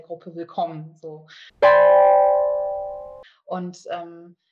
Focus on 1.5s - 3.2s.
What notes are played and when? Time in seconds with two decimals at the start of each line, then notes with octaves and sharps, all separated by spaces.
1.62 C5 D5 G5 G#5 B5 C6